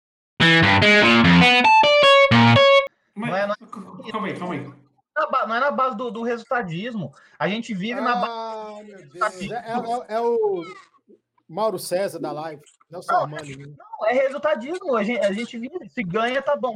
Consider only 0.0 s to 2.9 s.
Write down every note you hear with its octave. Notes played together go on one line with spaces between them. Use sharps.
E3
G2
G#3
A#2
F2
B3
A5
D5
C#5
A#2
C#5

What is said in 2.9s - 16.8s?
Mas, não é, não é, calma aí, calma aí. Não é na base do, do resultadismo. A gente vive ah, na base. Meu Deus. É, é, é, o Mauro César da live. Não, não, não, é resultadismo. A gente, a gente vive. Se ganha, tá bom.